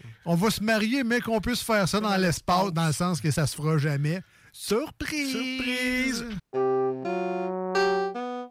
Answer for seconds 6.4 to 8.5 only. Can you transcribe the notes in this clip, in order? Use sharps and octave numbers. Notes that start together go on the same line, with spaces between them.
C3 G4
F#3 F4
G4
B3